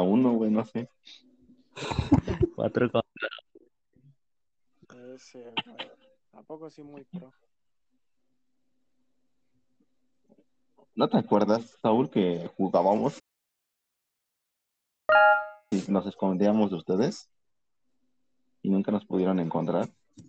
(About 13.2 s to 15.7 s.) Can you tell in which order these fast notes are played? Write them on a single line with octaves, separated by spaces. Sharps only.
D#5 F6 G#5